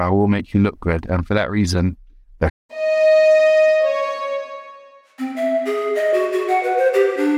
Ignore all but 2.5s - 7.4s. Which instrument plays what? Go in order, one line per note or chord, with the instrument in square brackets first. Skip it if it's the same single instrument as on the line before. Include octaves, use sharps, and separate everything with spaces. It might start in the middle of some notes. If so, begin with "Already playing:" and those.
[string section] D#5
C#5
[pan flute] C4
E5
G#4
D#5
F#4
F#4
F#5
B4
C5
G4
D4